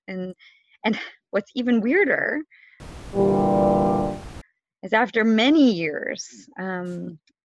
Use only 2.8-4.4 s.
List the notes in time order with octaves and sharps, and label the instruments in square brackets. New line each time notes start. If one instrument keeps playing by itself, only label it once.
[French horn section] A#2 D3 E3 G3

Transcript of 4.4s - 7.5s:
is after many years, um,